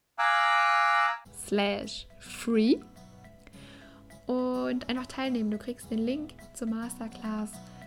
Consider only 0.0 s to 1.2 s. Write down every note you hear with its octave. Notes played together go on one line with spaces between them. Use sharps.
F5 G#5 A#5 D6 E6 F#6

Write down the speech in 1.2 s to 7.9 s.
slash free und einfach teilnehmen. Du kriegst den Link zur Masterclass